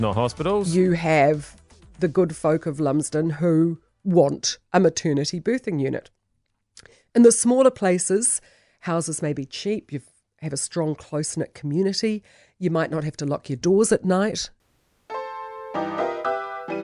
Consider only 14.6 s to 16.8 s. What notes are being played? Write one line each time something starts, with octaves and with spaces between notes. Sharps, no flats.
A4 C5
G2 E3 D#4 G4 D6
F4 G4 A#4 B4 D#5 E5
G4 B4 E5 D6 E6 F#6
E3 G3 D#7